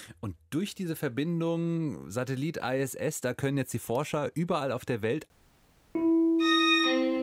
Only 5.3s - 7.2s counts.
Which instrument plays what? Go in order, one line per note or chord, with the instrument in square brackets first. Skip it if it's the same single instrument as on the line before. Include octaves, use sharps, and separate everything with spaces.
[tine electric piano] E4
[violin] D#6 A#6
C4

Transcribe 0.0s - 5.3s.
Und durch diese Verbindung Satellit ISS, da können jetzt die Forscher überall auf der Welt